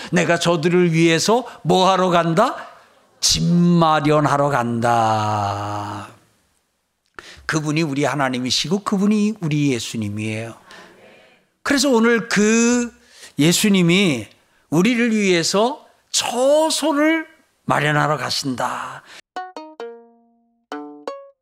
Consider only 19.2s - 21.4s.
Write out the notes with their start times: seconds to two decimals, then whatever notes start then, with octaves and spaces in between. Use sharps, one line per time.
19.36 F#4
19.56 D#4
19.80 A#3
20.72 D3
21.07 C#5